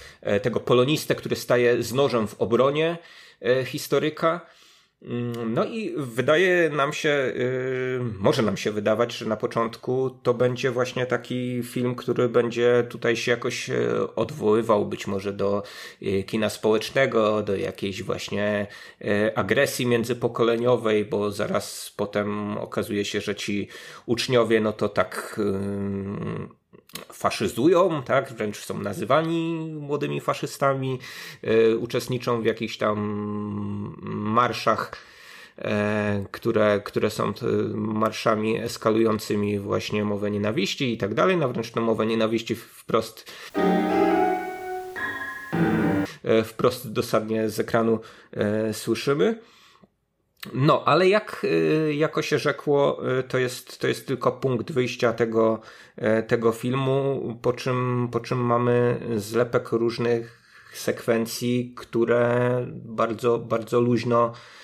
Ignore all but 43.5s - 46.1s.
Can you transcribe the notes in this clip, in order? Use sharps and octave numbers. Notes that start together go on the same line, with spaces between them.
F#3 A3 D#4 G4 D#5
D#4 E4 G4 G#4 E5 G#5
F#4 F#5
C6 G#6 A#6
E2 A2 D#3
G#1 G2